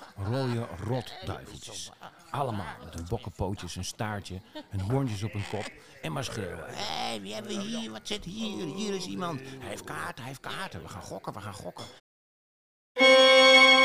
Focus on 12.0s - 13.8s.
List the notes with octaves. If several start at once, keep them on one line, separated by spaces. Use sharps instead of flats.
C4 C#6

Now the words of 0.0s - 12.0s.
rode rotduiveltjes. Allemaal met hun bokkenpootjes, een staartje, en hoorntjes op hun kop en maar schreeuwen. Hé, wie hebben we hier? Wat zit hier? Hier is iemand. Hij heeft kaarten, hij heeft kaarten. We gaan gokken, we gaan gokken.